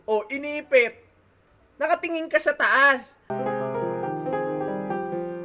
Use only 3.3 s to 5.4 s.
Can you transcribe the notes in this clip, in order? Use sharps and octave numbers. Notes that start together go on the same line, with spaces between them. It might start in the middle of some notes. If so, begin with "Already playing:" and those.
Already playing: C3 G#3 G4
C4
G#4
C3
A#4
F3
D#3 G4
C4
G#4
D#3
G4
G3
F3 G4
F3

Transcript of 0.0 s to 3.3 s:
O inipit. Nakatingin ka sa taas.